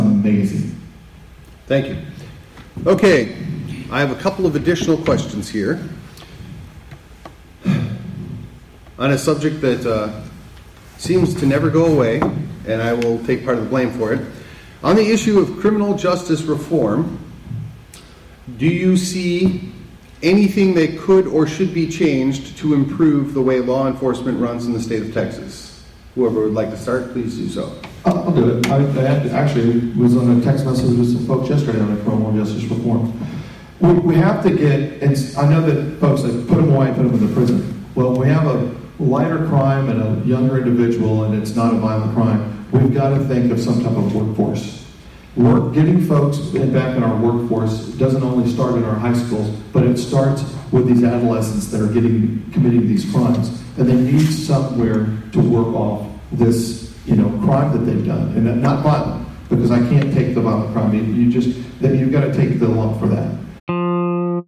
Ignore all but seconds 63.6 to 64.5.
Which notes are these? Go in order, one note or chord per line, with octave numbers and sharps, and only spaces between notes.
F3